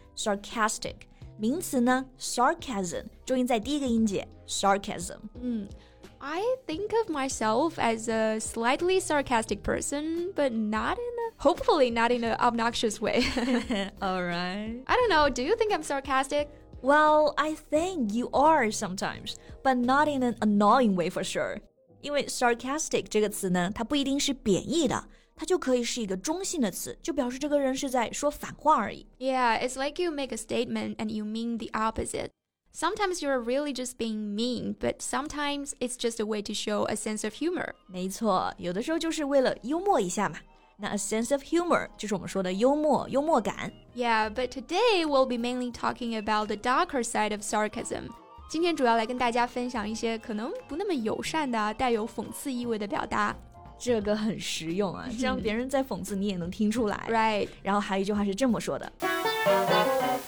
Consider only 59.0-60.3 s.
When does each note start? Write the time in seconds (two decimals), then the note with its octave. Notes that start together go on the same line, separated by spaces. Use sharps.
59.02 E4 F#4
59.25 A4
59.46 F#3 A#3
59.67 F3 G#3 B4
59.85 C4
60.00 C3 B3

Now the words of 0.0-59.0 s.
sarcastic 名词呢，sarcasm 重音在第一个音节，sarcasm。嗯。I think of myself as a slightly sarcastic person, but not in a, hopefully not in an obnoxious way. All right. I don't know. Do you think I'm sarcastic? Well, I think you are sometimes, but not in an annoying way for sure. 因为 sarcastic 这个词呢，它不一定是贬义的，它就可以是一个中性的词，就表示这个人是在说反话而已。Yeah, it's like you make a statement and you mean the opposite. Sometimes you're really just being mean, but sometimes it's just a way to show a sense of humor. 没错，有的时候就是为了幽默一下嘛。那 a sense of humor 就是我们说的幽默、幽默感。Yeah, but today we'll be mainly talking about the darker side of sarcasm. 今天主要来跟大家分享一些可能不那么友善的、带有讽刺意味的表达。这个很实用啊， 这样别人在讽刺你也能听出来。Right。然后还有一句话是这么说的。